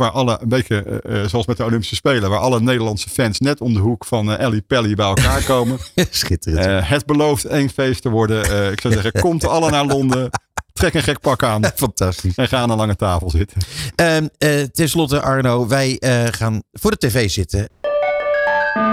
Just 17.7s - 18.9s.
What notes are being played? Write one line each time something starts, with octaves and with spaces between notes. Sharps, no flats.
D5
F#5
D5
G#6
A5
G6
A3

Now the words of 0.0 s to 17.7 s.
Waar alle, een beetje eh, eh, zoals met de Olympische Spelen. Waar alle Nederlandse fans net om de hoek van Ellie Pelly bij elkaar komen. Schitterend. Het belooft één feest te worden. Ik zou zeggen, komt alle naar Londen. Trek een gek pak aan. Fantastisch. En ga aan een lange tafel zitten. Ehm eh, ten slotte, Arno, wij gaan voor de tv zitten.